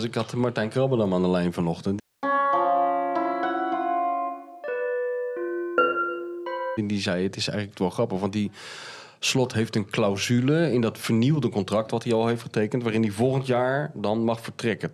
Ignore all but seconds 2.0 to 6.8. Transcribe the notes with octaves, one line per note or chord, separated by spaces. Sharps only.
C#4
F3
E4
F#5
F4
B4 D5
F4
B4
C5 B5